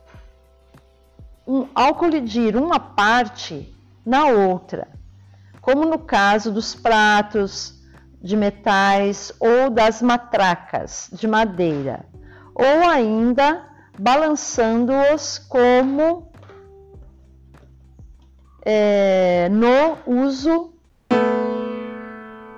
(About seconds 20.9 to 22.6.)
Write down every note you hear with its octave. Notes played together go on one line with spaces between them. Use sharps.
A3 B3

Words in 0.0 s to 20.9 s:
um, ao colidir uma parte na outra, como no caso dos pratos de metais ou das matracas de madeira, ou ainda balançando-os como é, no uso